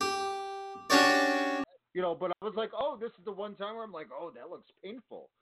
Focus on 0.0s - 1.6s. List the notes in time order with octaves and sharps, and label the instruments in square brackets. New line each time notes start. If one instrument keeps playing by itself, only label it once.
[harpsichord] G4
C#4 D4 F#4 G4 C#5 D5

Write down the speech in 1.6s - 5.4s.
You know, but I was like, oh, this is the one time where I'm like, oh, that looks painful.